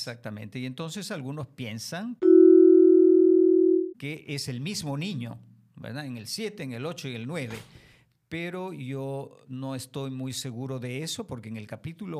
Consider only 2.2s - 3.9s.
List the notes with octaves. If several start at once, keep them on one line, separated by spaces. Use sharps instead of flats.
E4 F#4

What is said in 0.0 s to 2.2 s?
Exactamente. Y entonces algunos piensan